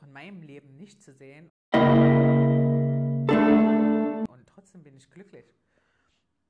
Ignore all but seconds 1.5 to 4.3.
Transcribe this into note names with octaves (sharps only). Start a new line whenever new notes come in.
C#3 A#3 E4 D#5
A3 D4 A4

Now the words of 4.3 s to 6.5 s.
und trotzdem bin ich glücklich.